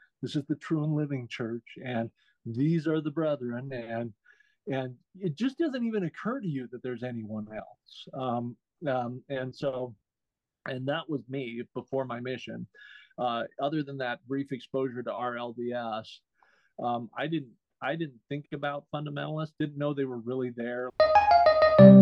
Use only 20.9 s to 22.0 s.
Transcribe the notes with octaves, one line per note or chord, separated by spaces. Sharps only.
D#5
G#5
F5
D#5
D#5
C3 G3 D5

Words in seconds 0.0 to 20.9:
this is the true and living church and these are the brethren. And and it just doesn't even occur to you that there's anyone else. Um, um, and so and that was me before my mission. Uh, other than that brief exposure to rlds um, i didn't i didn't think about fundamentalists didn't know they were really there.